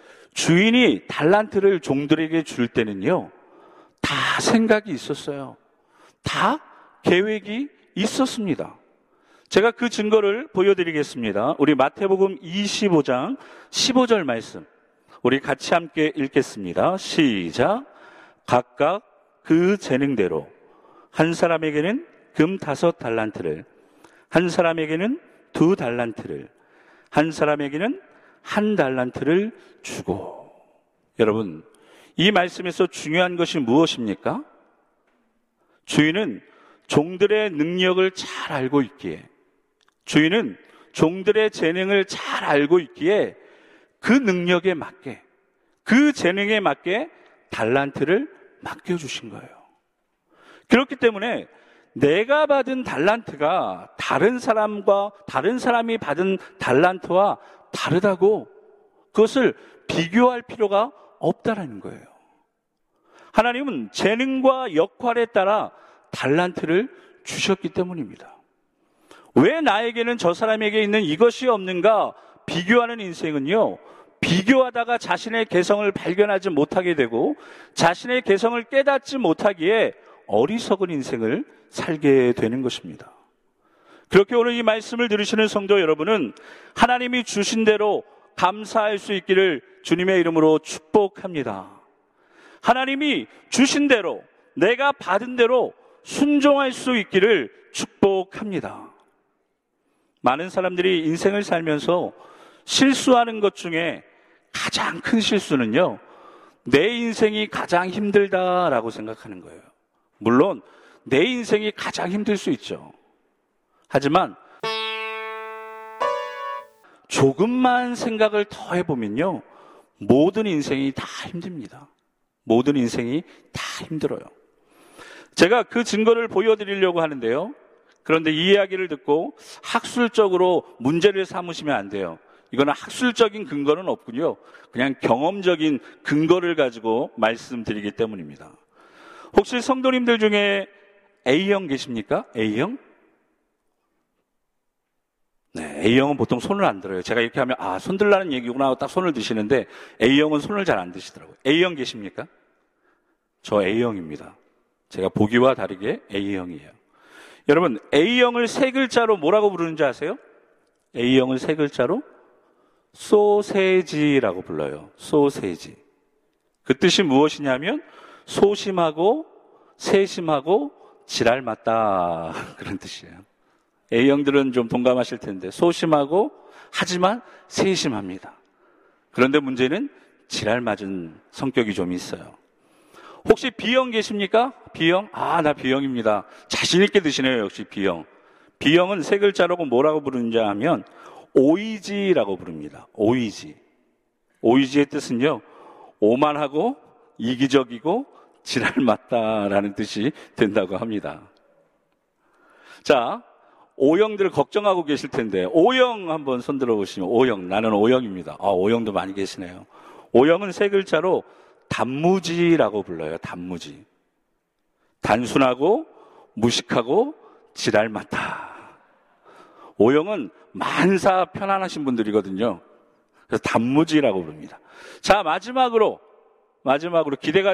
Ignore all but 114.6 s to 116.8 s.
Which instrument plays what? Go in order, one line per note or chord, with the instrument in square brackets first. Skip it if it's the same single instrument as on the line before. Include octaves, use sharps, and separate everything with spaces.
[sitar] A3
[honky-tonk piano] B4 C#5 D5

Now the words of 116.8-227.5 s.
조금만 생각을 더 해보면요. 모든 인생이 다 힘듭니다. 모든 인생이 다 힘들어요. 제가 그 증거를 보여드리려고 하는데요. 그런데 이 이야기를 듣고 학술적으로 문제를 삼으시면 안 돼요. 이거는 학술적인 근거는 없군요. 그냥 경험적인 근거를 가지고 말씀드리기 때문입니다. 혹시 성도님들 중에 A형 계십니까? A형? 네, A형은 보통 손을 안 들어요. 제가 이렇게 하면, 아, 손 들라는 얘기구나 하고 딱 손을 드시는데, A형은 손을 잘안 드시더라고요. A형 계십니까? 저 A형입니다. 제가 보기와 다르게 A형이에요. 여러분, A형을 세 글자로 뭐라고 부르는지 아세요? A형을 세 글자로 소세지라고 불러요. 소세지. 그 뜻이 무엇이냐면, 소심하고, 세심하고, 지랄 맞다. 그런 뜻이에요. A형들은 좀 동감하실 텐데, 소심하고, 하지만 세심합니다. 그런데 문제는 지랄 맞은 성격이 좀 있어요. 혹시 B형 계십니까? B형? 아, 나 B형입니다. 자신있게 드시네요, 역시 B형. B형은 세 글자라고 뭐라고 부르는지 하면, 오이지라고 부릅니다. 오이지. 오이지의 뜻은요, 오만하고, 이기적이고, 지랄 맞다라는 뜻이 된다고 합니다. 자, O형들 걱정하고 계실 텐데, O형 한번 손 들어 보시면, O형, 나는 O형입니다. 아, O형도 많이 계시네요. O형은 세 글자로 단무지라고 불러요, 단무지. 단순하고, 무식하고, 지랄 맞다. O형은 만사 편안하신 분들이거든요. 그래서 단무지라고 부릅니다. 자, 마지막으로 마지막으로 기대가